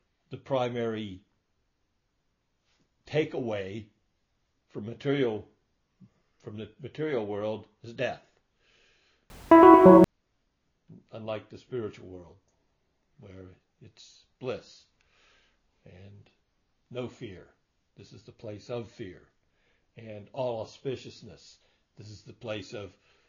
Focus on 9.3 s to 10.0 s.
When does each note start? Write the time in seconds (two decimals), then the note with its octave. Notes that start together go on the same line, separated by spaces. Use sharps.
9.51 E4
9.63 F#4
9.74 E4
9.86 F#3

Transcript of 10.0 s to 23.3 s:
Unlike the spiritual world, where it's bliss and no fear. This is the place of fear and all auspiciousness. This is the place of